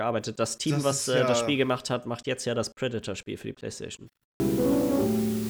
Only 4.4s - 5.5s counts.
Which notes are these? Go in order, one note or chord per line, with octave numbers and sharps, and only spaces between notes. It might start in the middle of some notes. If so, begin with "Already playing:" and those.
Already playing: C#2 B2 G3 E4
B3
C#4
D4
B3
C#4
A2 F#3 A3 G4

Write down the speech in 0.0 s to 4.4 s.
gearbeitet. Das Team, Das was ist äh, ja- das Spiel gemacht hat, macht jetzt ja das Predator-Spiel für die PlayStation.